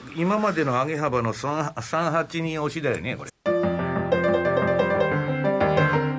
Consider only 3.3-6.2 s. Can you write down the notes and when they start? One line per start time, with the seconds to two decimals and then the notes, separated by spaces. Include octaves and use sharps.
3.46 F3 D5
3.63 F2
3.79 C3
3.96 F2
4.12 F3 C5
4.24 F2 D5
4.34 C5
4.45 C3 D5
4.57 C5
4.62 F2
4.67 D5
4.78 G3 C5
4.90 D#2 D5
5.00 C5
5.11 D3
5.28 C4
5.44 G3 D5
5.60 D#2 D5
5.77 D3 C5
5.93 C4 A#4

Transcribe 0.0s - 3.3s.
今までの上げ幅の3、8人押しだよね、これ。